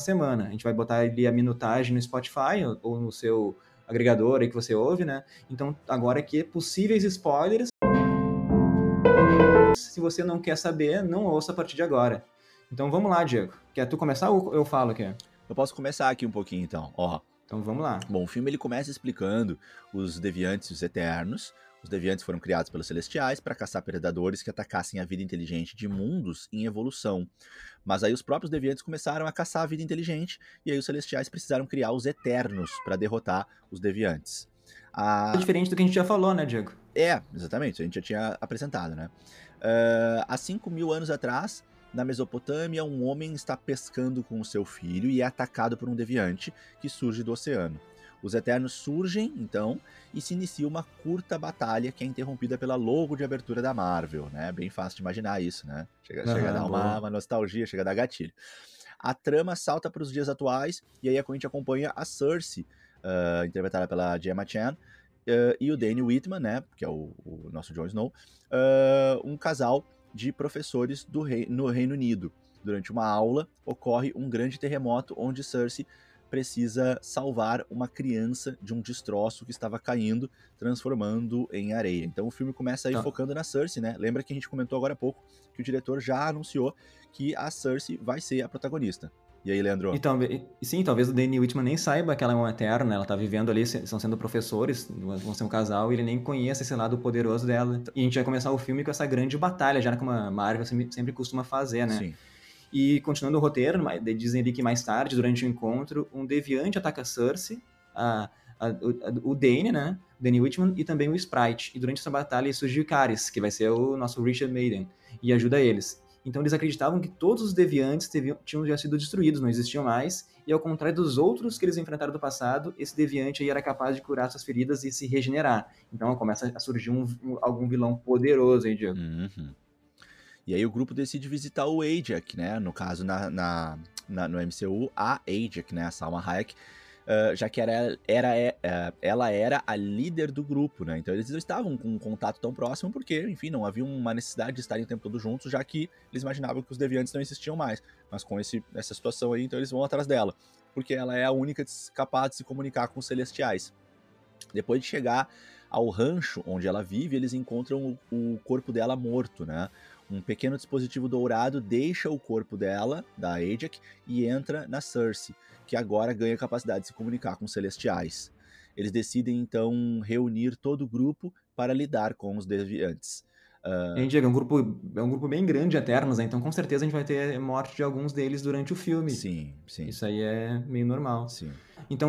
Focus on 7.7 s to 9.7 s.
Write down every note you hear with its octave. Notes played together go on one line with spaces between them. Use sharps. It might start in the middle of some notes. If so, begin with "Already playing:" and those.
G1 F2 C3 F3 A3 C5
G1 F2 C3 F3 A3
B4
F1 F2 E3 C5
B4
A4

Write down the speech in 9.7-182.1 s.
se você não quer saber, não ouça a partir de agora. Então, vamos lá, Diego. Quer tu começar ou eu falo aqui? Eu posso começar aqui um pouquinho, então. Ó. Então, vamos lá. Bom, o filme ele começa explicando os deviantes e os eternos. Os deviantes foram criados pelos celestiais para caçar predadores que atacassem a vida inteligente de mundos em evolução. Mas aí os próprios deviantes começaram a caçar a vida inteligente e aí os celestiais precisaram criar os eternos para derrotar os deviantes. A... É diferente do que a gente já falou, né, Diego? É, exatamente, a gente já tinha apresentado, né? Uh, há 5 mil anos atrás, na Mesopotâmia, um homem está pescando com o seu filho e é atacado por um deviante que surge do oceano. Os Eternos surgem, então, e se inicia uma curta batalha que é interrompida pela logo de abertura da Marvel, né? Bem fácil de imaginar isso, né? Chega, uhum, chega a dar uma, uma, nostalgia, chega a dar gatilho. A trama salta para os dias atuais, e aí a gente acompanha a Cersei, uh, interpretada pela Gemma Chan, uh, e o Danny Whitman, né, que é o, o nosso Jon Snow, uh, um casal de professores do rei, no Reino Unido. Durante uma aula, ocorre um grande terremoto onde Cersei precisa salvar uma criança de um destroço que estava caindo, transformando em areia. Então o filme começa aí tá. focando na Cersei, né? Lembra que a gente comentou agora há pouco que o diretor já anunciou que a Cersei vai ser a protagonista. E aí, Leandro? Então, sim, talvez o Danny Whitman nem saiba que ela é uma eterna, ela tá vivendo ali, estão sendo professores, vão ser um casal, e ele nem conhece esse lado poderoso dela. E a gente vai começar o filme com essa grande batalha, já como a Marvel sempre, sempre costuma fazer, né? Sim. E continuando o roteiro, dizem ali que mais tarde, durante o encontro, um deviante ataca Cersei, a, a, o, o Dane, né? Danny Whitman e também o Sprite. E durante essa batalha surge o Caris, que vai ser o nosso Richard Maiden, e ajuda eles. Então eles acreditavam que todos os deviantes tinham já sido destruídos, não existiam mais, e ao contrário dos outros que eles enfrentaram do passado, esse deviante aí era capaz de curar suas feridas e se regenerar. Então começa a surgir um, algum vilão poderoso aí, Diego. Uhum. E aí o grupo decide visitar o Ajax, né? No caso, na, na, na no MCU, a Ajax, né? A Salma Hayek, uh, já que era, era, uh, ela era a líder do grupo, né? Então eles não estavam com um contato tão próximo porque, enfim, não havia uma necessidade de estarem o tempo todo juntos, já que eles imaginavam que os deviantes não existiam mais. Mas com esse, essa situação aí, então eles vão atrás dela, porque ela é a única capaz de se comunicar com os celestiais. Depois de chegar ao rancho onde ela vive, eles encontram o, o corpo dela morto, né? Um pequeno dispositivo dourado deixa o corpo dela, da Ajax, e entra na Cersei, que agora ganha capacidade de se comunicar com os celestiais. Eles decidem então reunir todo o grupo para lidar com os deviantes. Uh... Diego, é um grupo, é um grupo bem grande de Eternos, né? então com certeza a gente vai ter morte de alguns deles durante o filme. Sim, sim. Isso aí é meio normal. Sim. Então